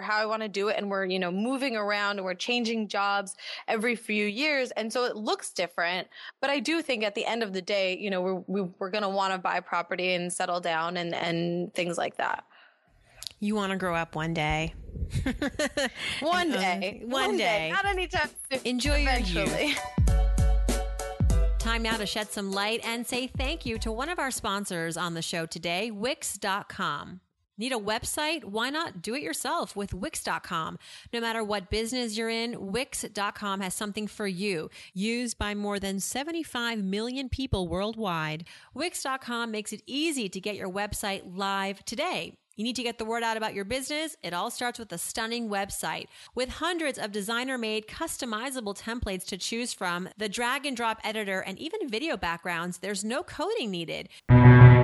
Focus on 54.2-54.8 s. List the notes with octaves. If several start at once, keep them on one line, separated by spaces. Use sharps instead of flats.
B2
B2
B2